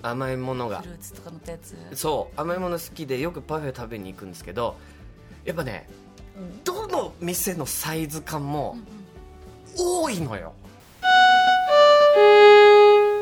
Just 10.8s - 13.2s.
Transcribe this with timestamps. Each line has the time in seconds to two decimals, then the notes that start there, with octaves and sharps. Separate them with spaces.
11.05 F#5
11.69 D5
12.15 G#4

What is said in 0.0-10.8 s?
甘いものが。フルーツとかのったやつ。そう甘いもの好きでよくパフェ食べに行くんですけどやっぱねどの店のサイズ感も多いのよ。